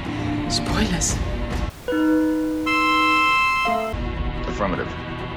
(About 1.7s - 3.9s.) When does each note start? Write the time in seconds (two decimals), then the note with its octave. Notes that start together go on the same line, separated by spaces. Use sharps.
1.88 D#4 B4
2.66 C6 E6
3.65 A3 A4 F5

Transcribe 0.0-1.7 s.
Spoilers.